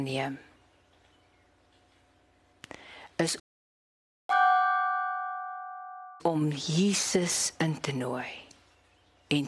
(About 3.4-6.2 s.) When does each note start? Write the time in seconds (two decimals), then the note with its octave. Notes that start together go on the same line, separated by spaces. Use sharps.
4.29 F#5 G5 D6 F#6 G6